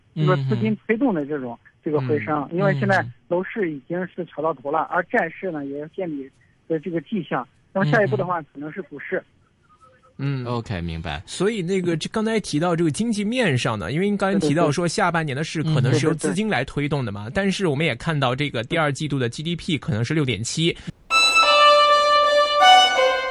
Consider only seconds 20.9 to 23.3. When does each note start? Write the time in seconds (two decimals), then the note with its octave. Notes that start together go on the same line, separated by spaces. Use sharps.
21.12 E6
21.45 D5
21.91 D5
22.25 D5
22.61 F#5
22.98 C5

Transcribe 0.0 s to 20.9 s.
就说资金推动的这种这个回升，因为现在楼市已经是炒到头了，而债市呢也要建立的这个迹象，那么下一步的话，可能是股市。嗯，OK，明白。所以那个，这刚才提到这个经济面上呢，因为您刚才提到说下半年的事可能是由资金来推动的嘛，但是我们也看到这个第二季度的 GDP 可能是六点七，